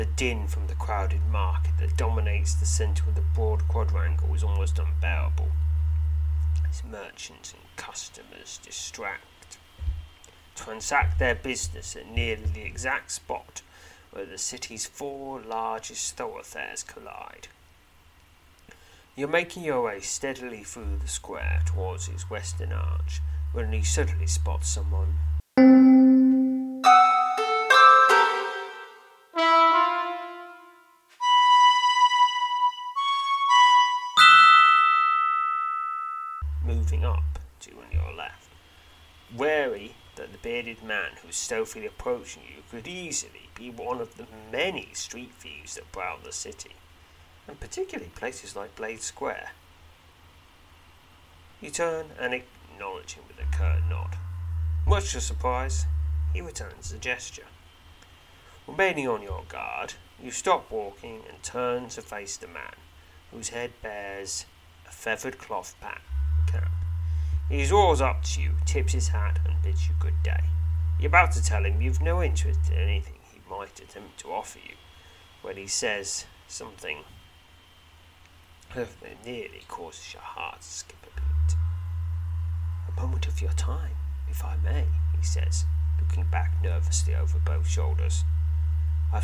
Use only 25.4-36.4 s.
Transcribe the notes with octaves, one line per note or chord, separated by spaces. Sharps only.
C4
F#5 D#6 E6
A4
C5 D6 E6
B3 G4 A4 A#4
E4
F4
B5
C#6
B5
D#6 E6 F#6 B6 E7 G7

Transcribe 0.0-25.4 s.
din from the crowded market that dominates the centre of the broad quadrangle is almost unbearable. Its merchants and customers distract, transact their business at nearly the exact spot where the city's four largest thoroughfares collide. You're making your way steadily through the square towards its western arch when you suddenly spot someone